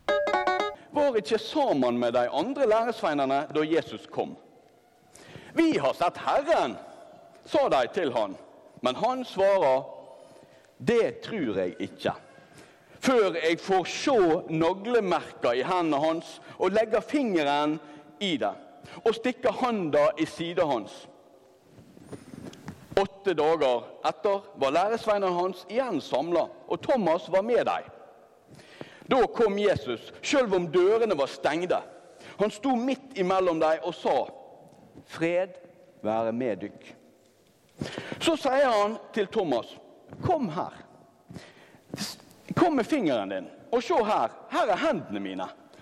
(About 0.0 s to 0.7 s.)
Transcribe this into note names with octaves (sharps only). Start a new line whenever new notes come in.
G#4 D5
G#4
F#4 G#5
F#4
G#4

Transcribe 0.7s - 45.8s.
var ikke sammen med de andre læresveinene da Jesus kom. Vi har sett Herren, sa de til han. Men han svarer, det tror jeg ikke. Før jeg får se naglemerka i hendene hans og legger fingeren i det, og stikker handa i sida hans. Åtte dager etter var læresveinene hans igjen samla, og Thomas var med dem. Da kom Jesus, sjøl om dørene var stengte. Han sto midt imellom dem og sa, Fred være med dykk. Så sier han til Thomas, kom her. Kom med fingeren din, og se her. Her er hendene mine.